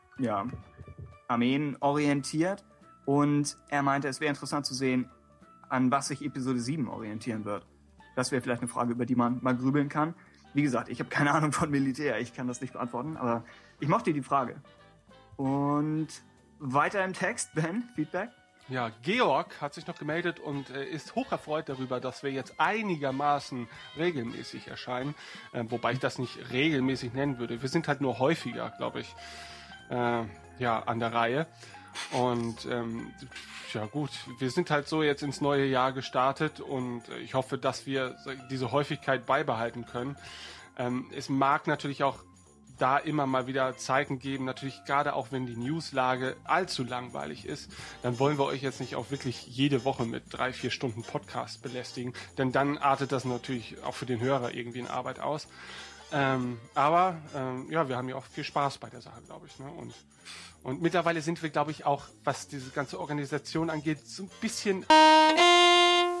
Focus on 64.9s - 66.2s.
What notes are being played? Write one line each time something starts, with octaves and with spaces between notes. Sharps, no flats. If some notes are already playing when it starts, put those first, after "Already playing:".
Already playing: D#4
F4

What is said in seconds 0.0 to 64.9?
ja, Armeen orientiert. Und er meinte, es wäre interessant zu sehen, an was sich Episode 7 orientieren wird. Das wäre vielleicht eine Frage, über die man mal grübeln kann. Wie gesagt, ich habe keine Ahnung von Militär, ich kann das nicht beantworten, aber ich mochte die Frage. Und weiter im Text, Ben, Feedback? Ja, Georg hat sich noch gemeldet und äh, ist hocherfreut darüber, dass wir jetzt einigermaßen regelmäßig erscheinen, äh, wobei ich das nicht regelmäßig nennen würde. Wir sind halt nur häufiger, glaube ich, äh, ja, an der Reihe. Und ähm, ja gut, wir sind halt so jetzt ins neue Jahr gestartet und äh, ich hoffe, dass wir diese Häufigkeit beibehalten können. Ähm, es mag natürlich auch da immer mal wieder Zeiten geben, natürlich gerade auch wenn die Newslage allzu langweilig ist, dann wollen wir euch jetzt nicht auch wirklich jede Woche mit drei, vier Stunden Podcast belästigen, denn dann artet das natürlich auch für den Hörer irgendwie in Arbeit aus. Ähm, aber ähm, ja, wir haben ja auch viel Spaß bei der Sache, glaube ich. Ne? Und, und mittlerweile sind wir, glaube ich, auch, was diese ganze Organisation angeht, so ein bisschen